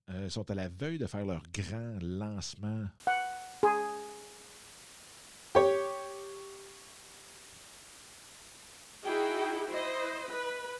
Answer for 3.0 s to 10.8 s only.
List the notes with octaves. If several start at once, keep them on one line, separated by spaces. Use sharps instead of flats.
F#5
G#4
G4 C#5
D#4 E4 F#4 G#4 G5
E4 C5 D#5
B4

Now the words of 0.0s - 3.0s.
euh, ils sont à la veille de faire leur grand lancement